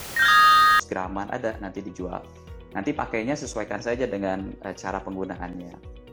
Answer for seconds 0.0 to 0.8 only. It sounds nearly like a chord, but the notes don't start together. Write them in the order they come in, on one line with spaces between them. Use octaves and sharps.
A#6 G6 F6 G#6 D#6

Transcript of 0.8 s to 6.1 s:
graman ada nanti dijual. Nanti pakainya sesuaikan saja dengan uh, cara penggunaannya.